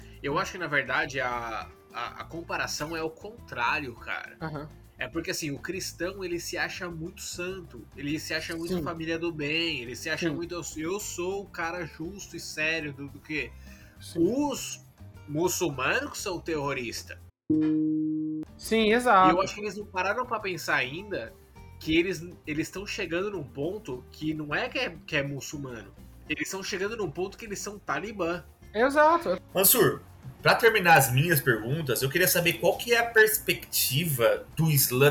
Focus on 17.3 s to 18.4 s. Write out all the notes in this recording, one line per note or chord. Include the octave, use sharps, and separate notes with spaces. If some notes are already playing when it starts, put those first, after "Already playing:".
D#3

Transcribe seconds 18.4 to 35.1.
Sim, E exato. eu acho que eles não pararam pra pensar ainda que eles eles estão chegando num ponto que não é que é, que é muçulmano. Eles estão chegando num ponto que eles são talibã. Exato. Mansur, pra terminar as minhas perguntas, eu queria saber qual que é a perspectiva do Islã